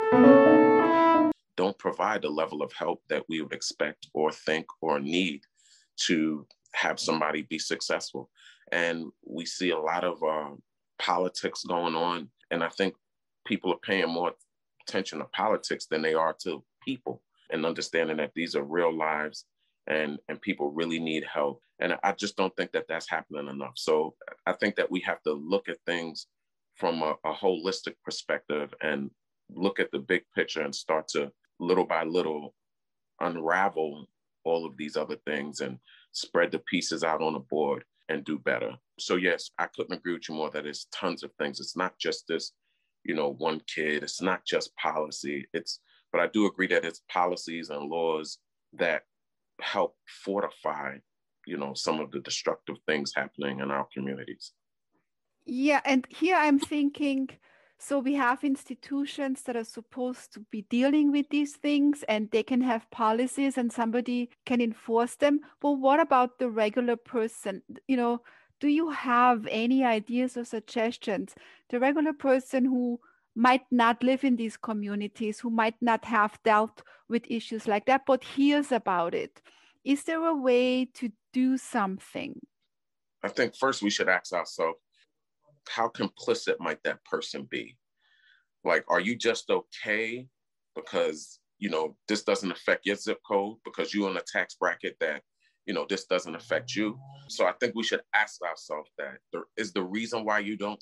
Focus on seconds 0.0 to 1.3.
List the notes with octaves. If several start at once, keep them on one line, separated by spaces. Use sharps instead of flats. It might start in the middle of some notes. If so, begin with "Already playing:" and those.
Already playing: A4
B3
C#4
D#4
E4
D#4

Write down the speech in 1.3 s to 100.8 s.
don't provide the level of help that we would expect or think or need to have somebody be successful. And we see a lot of uh, politics going on. And I think people are paying more attention to politics than they are to people and understanding that these are real lives and and people really need help and i just don't think that that's happening enough so i think that we have to look at things from a, a holistic perspective and look at the big picture and start to little by little unravel all of these other things and spread the pieces out on the board and do better. So yes, I couldn't agree with you more that it's tons of things. It's not just this, you know, one kid. It's not just policy. It's but I do agree that it's policies and laws that help fortify, you know, some of the destructive things happening in our communities. Yeah, and here I'm thinking so we have institutions that are supposed to be dealing with these things and they can have policies and somebody can enforce them. But what about the regular person? You know, do you have any ideas or suggestions? The regular person who might not live in these communities, who might not have dealt with issues like that, but hears about it. Is there a way to do something? I think first we should ask ourselves how complicit might that person be? Like, are you just okay because, you know, this doesn't affect your zip code because you're in a tax bracket that, you know, this doesn't affect you? So I think we should ask ourselves that there is the reason why you don't